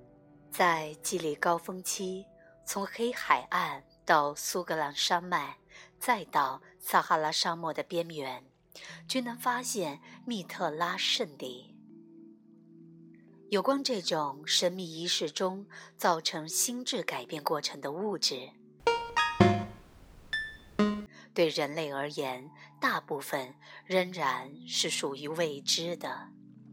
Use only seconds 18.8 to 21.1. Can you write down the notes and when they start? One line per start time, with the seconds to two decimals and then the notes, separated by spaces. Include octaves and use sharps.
18.87 A#4
19.17 A#5 D#6 G#6
19.40 G#2 F#3 F4
20.33 A6
20.79 G#3